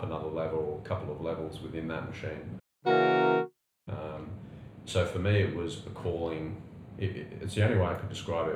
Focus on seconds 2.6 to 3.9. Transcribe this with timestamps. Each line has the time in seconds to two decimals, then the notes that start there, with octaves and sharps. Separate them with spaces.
2.84 C#3 E3 A#3 C#4 F#4 A#4